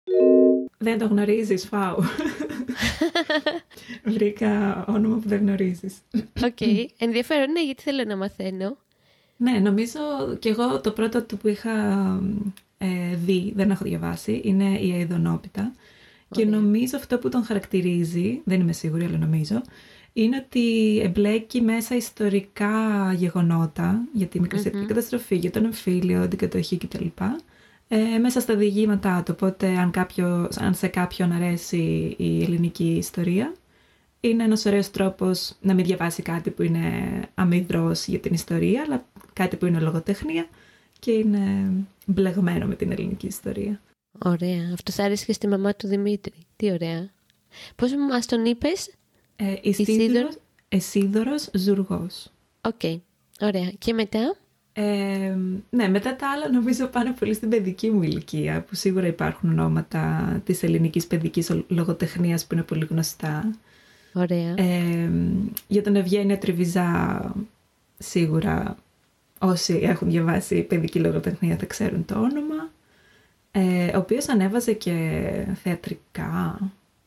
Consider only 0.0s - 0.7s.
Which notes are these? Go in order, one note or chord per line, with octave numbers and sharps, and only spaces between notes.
C4 F#4 A4 A#4 D#5